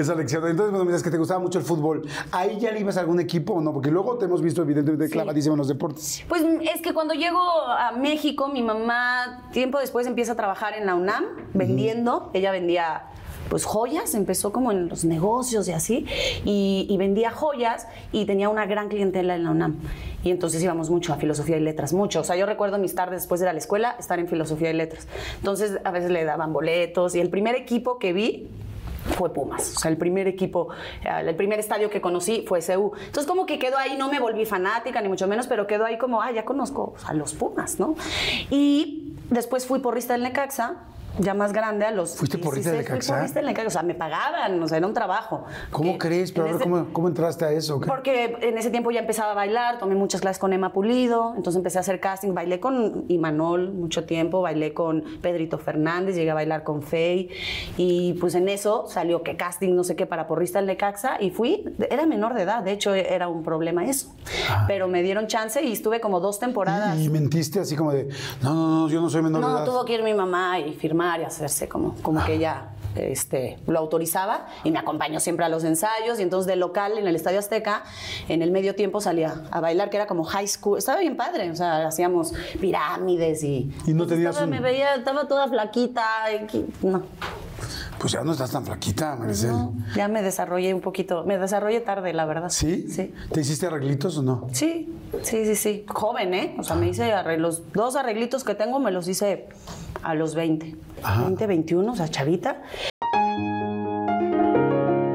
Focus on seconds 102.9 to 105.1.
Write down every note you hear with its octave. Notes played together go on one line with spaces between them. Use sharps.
A#5
G#3 G#5
G#2
G#3
G#3
G#3 F5
F4
G#3 D#4
F4
G#4
C#3 A#4
C#5
G#3
F4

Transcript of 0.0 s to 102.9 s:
esa lección. Entonces, bueno, miras que te gustaba mucho el fútbol. ¿Ahí ya le ibas a algún equipo o no? Porque luego te hemos visto, evidentemente, clavadísimo en los deportes. Pues es que cuando llego a México, mi mamá, tiempo después, empieza a trabajar en la UNAM, vendiendo. Ella vendía pues joyas, empezó como en los negocios y así, y, vendía joyas y tenía una gran clientela en la UNAM. Y entonces íbamos mucho a filosofía y letras, mucho. O sea, yo recuerdo mis tardes después de la escuela estar en filosofía y letras. Entonces a veces le daban boletos y el primer equipo que vi fue Pumas. O sea, el primer equipo, el primer estadio que conocí fue CU. Entonces, como que quedó ahí, no me volví fanática, ni mucho menos, pero quedó ahí como, ah, ya conozco a los Pumas, ¿no? Y después fui porrista del Necaxa. Ya más grande, a los. ¿Fuiste porrista del 16, fui Necaxa? porrista del Necaxa. O sea, me pagaban, o sea, era un trabajo. ¿Cómo Porque crees? Pero en a ver, ese- ¿cómo, cómo entraste a eso? ¿Qué? porque en ese tiempo ya empezaba a bailar, tomé muchas clases con Emma Pulido, entonces empecé a hacer casting, bailé con Imanol mucho tiempo, bailé con Pedrito Fernández, llegué a bailar con Fey y pues en eso salió que casting no sé qué para porrista el Necaxa y fui, era menor de edad, de hecho era un problema eso, pero me dieron chance y estuve como dos temporadas. Y, mentiste así como de, no, no, no, yo no soy menor de No, edad. tuvo que ir mi mamá y firmar y hacerse como, como que ella este, lo autorizaba. Y me acompañó siempre a los ensayos. Y entonces de local en el Estadio Azteca en el medio tiempo salía a bailar que era como high school, estaba bien padre, o sea, hacíamos pirámides y... ¿Y no tenías estaba- un- Me veía, estaba toda flaquita, y no, Pues ya no estás tan flaquita, Maricel. no, ya me desarrollé un poquito, me desarrollé tarde, la verdad. ¿Sí? Sí. ¿Te hiciste arreglitos o no? Sí, sí, sí, sí. Joven, ¿eh? O sea, me hice arre- los dos arreglitos que tengo, me los hice a los 20. Ajá. 20, 21, o sea, chavita.